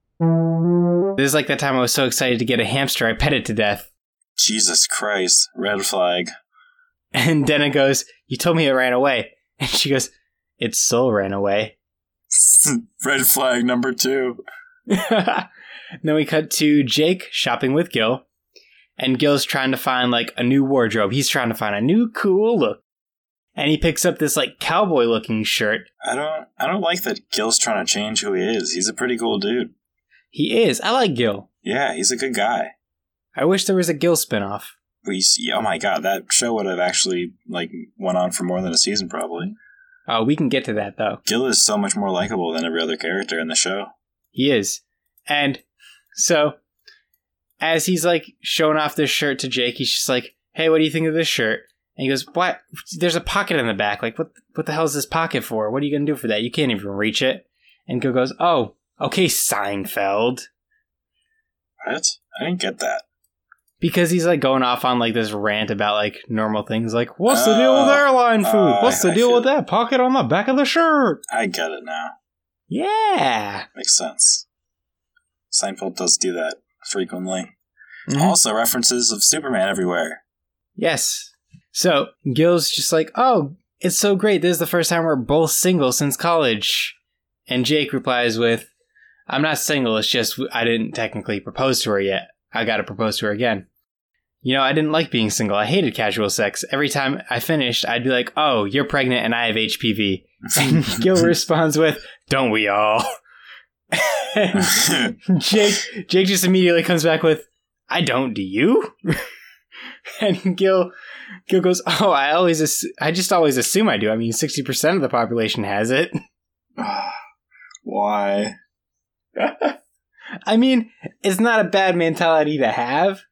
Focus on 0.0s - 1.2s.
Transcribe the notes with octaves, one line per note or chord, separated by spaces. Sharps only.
E3
F3
G3